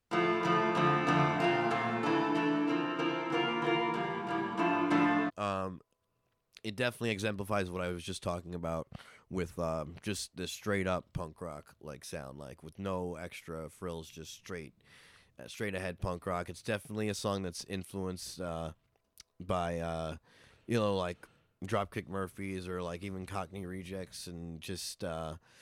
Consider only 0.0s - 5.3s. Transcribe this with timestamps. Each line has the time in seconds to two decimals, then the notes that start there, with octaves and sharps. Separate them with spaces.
0.11 A2 F3 A3
0.43 A2 F3 A3
0.75 F2 D3 F3 A3
1.07 F2 D3 F3 A3
1.40 A#2 A3 C4 F4
1.71 A#2 A3 C4 F4
2.03 E3 A3 D4 A4
2.35 E3 A3 D4 A4
2.67 F3 C4 E4 A#4
2.99 F3 C4 E4 A#4
3.30 E3 A#3 F4 A#4
3.62 E3 A#3 F4 A#4
3.94 A2 G3 A#3
4.27 A2 G3 A#3
4.57 A2 F3 A3 D4 F4
4.90 A2 F3 A3 D4 F4